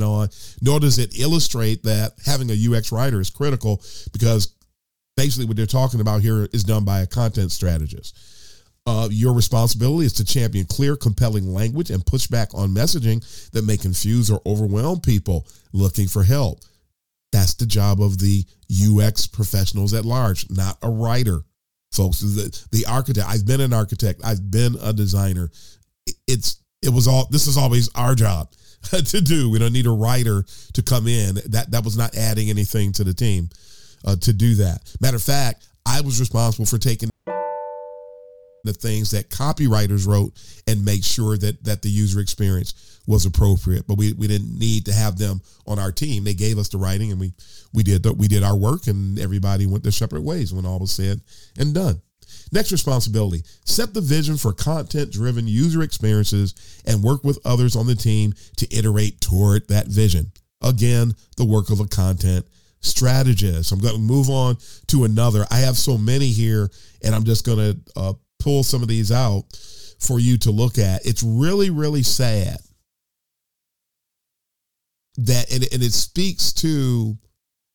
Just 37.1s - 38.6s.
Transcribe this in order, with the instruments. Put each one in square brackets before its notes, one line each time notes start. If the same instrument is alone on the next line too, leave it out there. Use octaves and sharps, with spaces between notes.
[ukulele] B4 D5 A5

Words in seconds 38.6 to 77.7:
the things that copywriters wrote and make sure that that the user experience was appropriate. But we, we didn't need to have them on our team. They gave us the writing and we we did we did our work and everybody went their separate ways when all was said and done. Next responsibility, set the vision for content driven user experiences and work with others on the team to iterate toward that vision. Again, the work of a content strategist. I'm going to move on to another. I have so many here, and I'm just going to uh, pull some of these out for you to look at. It's really, really sad that, and, and it speaks to